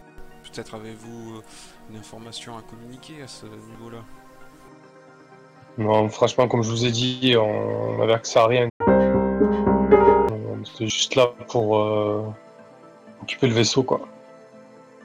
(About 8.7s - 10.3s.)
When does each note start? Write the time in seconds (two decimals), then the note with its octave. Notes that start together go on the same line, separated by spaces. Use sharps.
8.80 A#4
8.87 C2 C5
9.14 C2
9.40 G#3
9.66 C2
9.91 G3 G#4
10.00 A#4
10.07 G#4